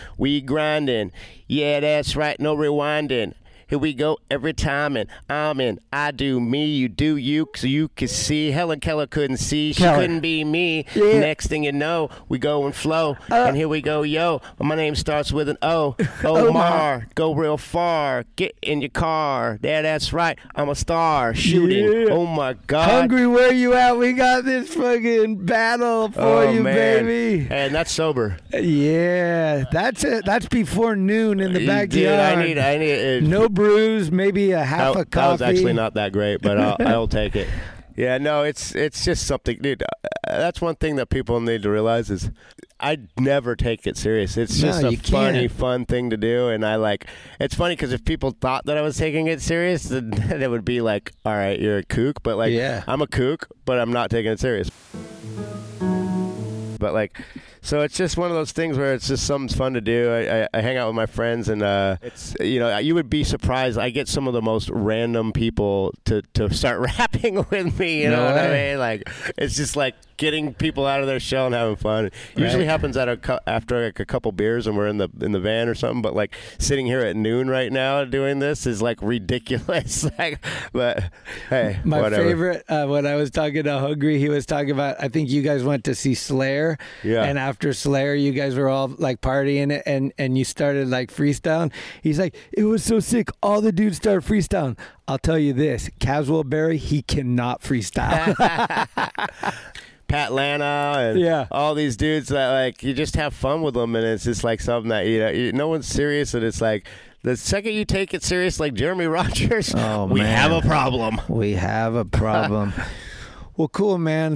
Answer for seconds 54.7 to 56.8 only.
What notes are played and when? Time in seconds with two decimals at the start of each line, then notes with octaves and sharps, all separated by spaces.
54.93 E3 A3
55.23 A2
55.37 G#3
55.51 A3
55.80 F#3 D#4
55.91 G#3
56.02 F#3
56.09 E3
56.37 A2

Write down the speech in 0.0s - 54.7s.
We grinding. Yeah, that's right. No rewinding. Here we go every time, and I'm in. I do me, you do you, so you can see. Helen Keller couldn't see, she Keller. couldn't be me. Yeah. Next thing you know, we go and flow, Uh. and here we go, yo. My name starts with an O. Omar. Go real far. Get in your car. Yeah, that's right. I'm a star shooting. Yeah. Oh my God. Hungry, where you at? We got this fucking battle for Oh, you, man. baby. And that's sober. Yeah, that's it. That's before noon in the backyard. Dude. I need. I need. uh, no brews, maybe a half that, a coffee. that was actually not that great, but I'll, I'll take it. Yeah, no, it's it's just something, dude. uh, That's one thing that people need to realize is I never take it serious. It's No, just a funny, can't. fun thing to do, and I like. It's funny because if people thought that I was taking it serious, then it would be like, "All right, you're a kook," but like, Yeah. I'm a kook, but I'm not taking it serious.